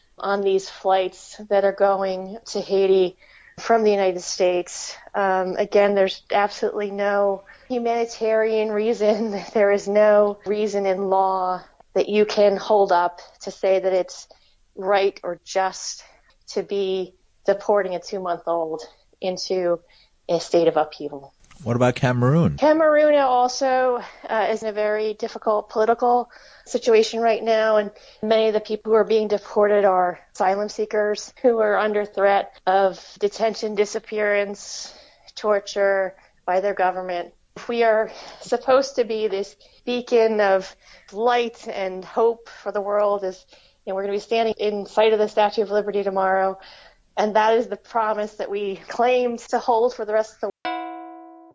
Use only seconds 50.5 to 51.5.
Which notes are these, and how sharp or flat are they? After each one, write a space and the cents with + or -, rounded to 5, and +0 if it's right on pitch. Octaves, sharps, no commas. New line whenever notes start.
E4 +0 C5 +0 F#5 -30